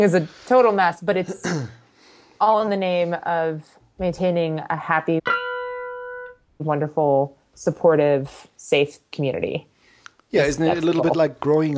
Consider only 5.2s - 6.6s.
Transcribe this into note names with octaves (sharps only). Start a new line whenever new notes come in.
B4 F6